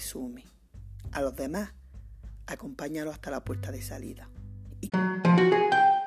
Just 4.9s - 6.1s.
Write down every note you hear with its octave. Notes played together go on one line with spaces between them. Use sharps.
F#3
F3
F#4
G#4
G5